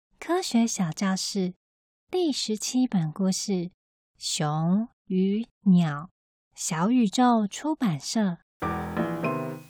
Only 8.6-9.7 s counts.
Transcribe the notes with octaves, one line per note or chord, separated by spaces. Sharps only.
E1 E2 D6
A#1 E3
C3 D#3 B3 E5 C6 D#7